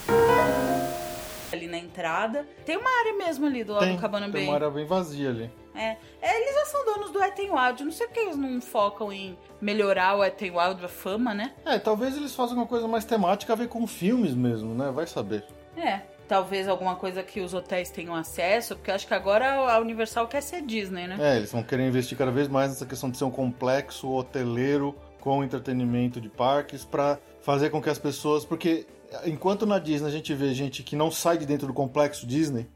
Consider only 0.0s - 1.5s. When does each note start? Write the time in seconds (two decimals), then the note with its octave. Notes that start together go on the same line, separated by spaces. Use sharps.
0.08 C#2 A#4
0.19 A#4
0.29 C#3 B4
0.38 D#5
0.48 C4
0.67 F4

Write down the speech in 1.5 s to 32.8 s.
ali na entrada. Tem uma área mesmo ali do lado tem, do Cabana tem Bay. uma área bem vazia ali. É. Eles já são donos do Wet n Wild. Não sei por que eles não focam em melhorar o Wet n Wild, a fama, né? É, talvez eles façam uma coisa mais temática a ver com filmes mesmo, né? Vai saber. É. Talvez alguma coisa que os hotéis tenham acesso, porque acho que agora a Universal quer ser Disney, né? É, eles vão querer investir cada vez mais nessa questão de ser um complexo hoteleiro com entretenimento de parques para fazer com que as pessoas. Porque enquanto na Disney a gente vê gente que não sai de dentro do complexo Disney.